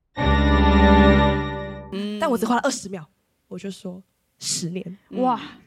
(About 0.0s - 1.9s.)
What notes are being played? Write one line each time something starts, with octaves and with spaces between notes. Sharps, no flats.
C#2 G3 D4 A#6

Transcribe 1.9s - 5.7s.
但我只花了二十秒，我就说十年。哇，